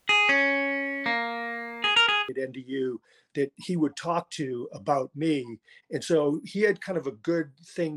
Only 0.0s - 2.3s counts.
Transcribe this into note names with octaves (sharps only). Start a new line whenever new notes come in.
G#4
C#4
A#3
G#4
A#4
G#4